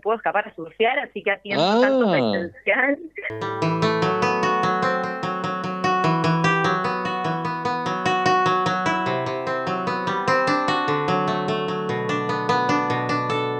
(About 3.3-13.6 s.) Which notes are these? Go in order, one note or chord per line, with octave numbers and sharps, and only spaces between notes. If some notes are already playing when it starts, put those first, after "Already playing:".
Already playing: A2
G3
E3
A3
F#3
B3
F#4
F#3
C4
C4
F#3
F#3
F#3
F#4
E3
E3
G4
F#3
B3
F#4
E3
B3
B3
F#3
F#4
F#4
F#3
F#3
E4
C3
C3
C4
F#3
B3
G3
C4
D4
F#4
D3
F#3
A3
A3
F#3
B2
D4
B3
B3
D4
B2
D4
A4